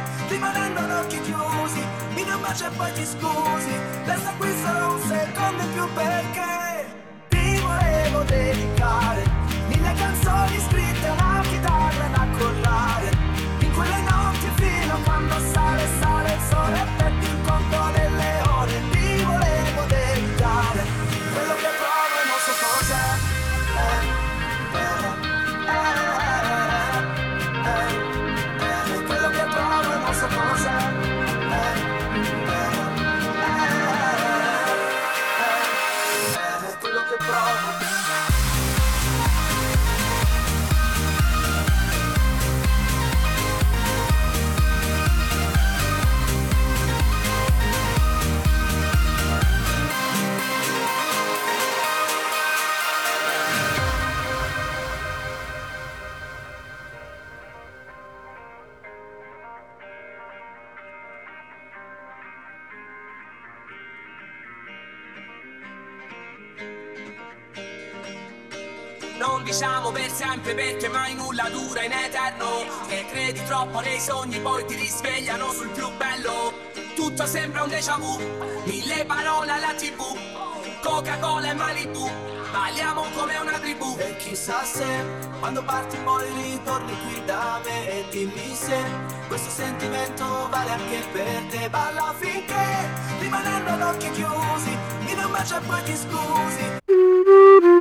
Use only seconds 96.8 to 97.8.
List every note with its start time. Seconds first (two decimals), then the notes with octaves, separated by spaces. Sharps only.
96.89 G4
96.93 F#4
97.25 G4
97.62 F4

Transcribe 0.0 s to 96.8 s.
rimanendo ad occhi chiusi, mi dai un bacio e poi ti scusi. Resta qui solo un secondo in più perché ti volevo dedicare mille canzoni scritte, una chitarra da collare. In quelle notti fino a quando sale, sale il sole e perdi il conto delle ore. Ti volevo dedicare quello che diciamo per sempre perché mai nulla dura in eterno. Se credi troppo nei sogni poi ti risvegliano sul più bello. Tutto sembra un déjà vu Mille parole alla tv Coca-Cola e Malibu Balliamo come una tribù. E chissà se quando parti poi ritorni qui da me e dimmi se questo sentimento vale anche per te. Balla finché rimanendo ad occhi chiusi, mi bacio e poi ti scusi.